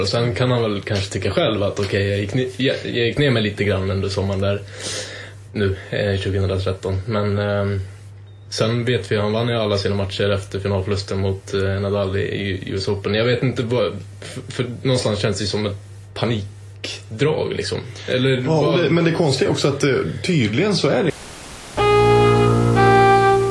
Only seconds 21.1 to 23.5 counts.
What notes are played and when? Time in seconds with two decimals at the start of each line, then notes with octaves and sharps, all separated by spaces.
21.77 A#1 G#4
22.76 G4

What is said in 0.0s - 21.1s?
Och sen kan han väl kanske tycka själv att okej, jag, gick ne- jag, jag gick ner mig lite grann under sommaren där nu, eh, 2013. Men eh, sen vet vi, han vann ju alla sina matcher efter finalförlusten mot eh, Nadal i, US Open. Jag vet inte vad, för, för någonstans känns det som ett panikdrag liksom. Eller Ja, och det, men det konstiga är också att eh, tydligen så är det